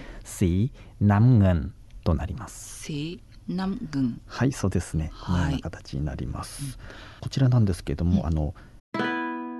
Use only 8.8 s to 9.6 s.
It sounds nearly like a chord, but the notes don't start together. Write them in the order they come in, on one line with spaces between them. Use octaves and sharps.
E4 B3 B4